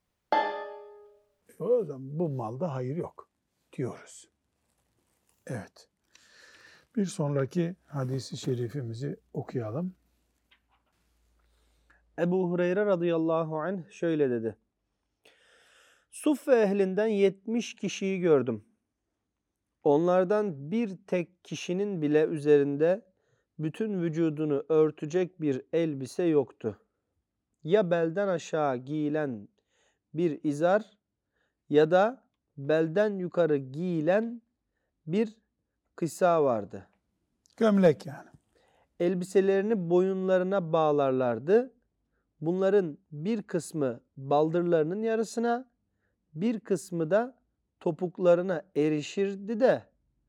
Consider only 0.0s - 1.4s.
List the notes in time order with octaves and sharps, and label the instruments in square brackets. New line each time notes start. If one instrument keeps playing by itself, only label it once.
[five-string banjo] G#4 D5 D#5 A5